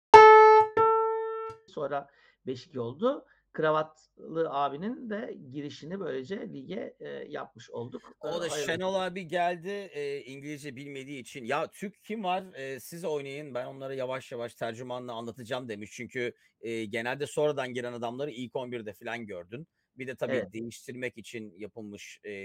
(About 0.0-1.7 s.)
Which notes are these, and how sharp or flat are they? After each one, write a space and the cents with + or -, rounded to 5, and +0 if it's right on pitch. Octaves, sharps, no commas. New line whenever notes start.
A4 -25
A4 +20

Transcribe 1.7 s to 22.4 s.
Sonra 5-2 oldu kravatlı abinin de girişini böylece lige e, yapmış olduk. O da Şenol abi geldi e, İngilizce bilmediği için ya Türk kim var e, siz oynayın ben onlara yavaş yavaş tercümanla anlatacağım demiş. Çünkü e, genelde sonradan giren adamları ilk 11'de falan gördün. Bir de tabii evet. değiştirmek için yapılmış e,